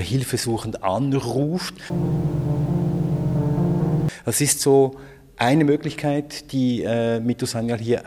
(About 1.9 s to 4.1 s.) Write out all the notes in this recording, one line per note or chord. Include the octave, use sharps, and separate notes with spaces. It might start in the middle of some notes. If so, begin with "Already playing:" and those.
Already playing: F1 D3 F3
D#2
F1
D3
F3
D#2
F1
D3
F3
D#2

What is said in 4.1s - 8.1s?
Das ist so eine Möglichkeit, die äh, Sanyal hier